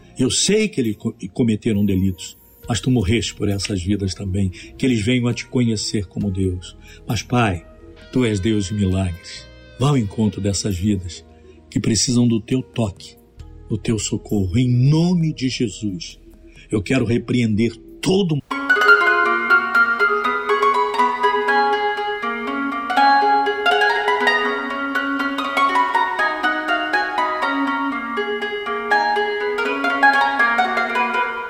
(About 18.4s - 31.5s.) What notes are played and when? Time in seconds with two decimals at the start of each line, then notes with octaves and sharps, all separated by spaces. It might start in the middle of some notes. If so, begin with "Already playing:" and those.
18.51 C#4 C#6
18.70 F#6
18.76 G#4
18.81 F#6
18.88 F6
19.01 F4
19.07 F#6
19.25 A#3
19.50 F#4 F6
19.75 A#3 F6
19.99 G#4 F6
20.24 B3 D#6
20.49 G#4 C#6
20.62 C#6
20.74 G#4 B5
20.94 A#5
20.98 B3 B5
21.23 G#4 B5
21.48 C#4 G#5
21.73 G#4
21.97 G#4
22.22 A#3
22.47 C#4
22.72 A#3
22.90 F#5
22.97 C#4 G#5
23.21 G#4
23.46 G#4
23.66 F5
23.71 G#4 F#5
23.81 G#5
23.90 A#5
23.96 G#4
24.08 B5
24.20 B3
24.27 A#5
24.45 C#4
24.70 C#4
24.95 C#4 F#6
25.19 C#4 F6
25.38 D#6
25.44 C#4
25.57 C#6
25.69 F#4
25.75 B5
25.94 F#4 A#5
26.19 D#4 G#5
26.43 D#4 F#5
26.68 F#4 F5
26.93 F#4 G#5
27.18 D#4 B5
27.42 C#4 A#5
27.67 C#4
27.92 A#3
28.17 G#4
28.42 G#4
28.66 A#3
28.91 D#4 G#5
29.16 G#4
29.40 B3
29.58 A#4
29.65 C#4 B4
29.84 F5
29.90 C#4
30.03 G#5
30.13 C#4 G#5
30.21 A#5
30.39 A#3 G#5
30.58 F#5
30.65 F#4
30.77 F5
30.89 A#3
30.95 B4
31.14 A#3 B4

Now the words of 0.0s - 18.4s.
Eu sei que eles cometeram delitos, mas tu morreste por essas vidas também, que eles venham a te conhecer como Deus. Mas, Pai, tu és Deus de milagres. Vá ao encontro dessas vidas que precisam do teu toque, do teu socorro, em nome de Jesus. Eu quero repreender todo o